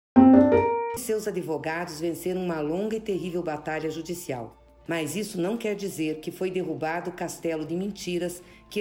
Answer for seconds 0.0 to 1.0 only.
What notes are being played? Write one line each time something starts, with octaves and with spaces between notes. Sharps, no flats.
C4
D4
A#4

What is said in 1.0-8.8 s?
seus advogados venceram uma longa e terrível batalha judicial. Mas isso não quer dizer que foi derrubado o castelo de mentiras que